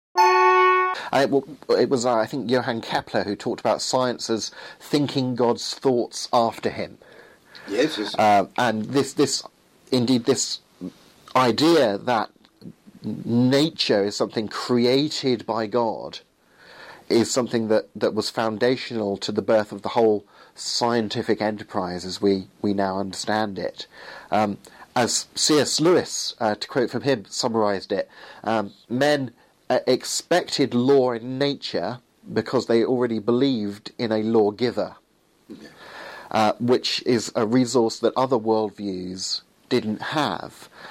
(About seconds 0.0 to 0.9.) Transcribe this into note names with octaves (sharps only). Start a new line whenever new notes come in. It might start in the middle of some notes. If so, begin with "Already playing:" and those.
F#4 A5 D#7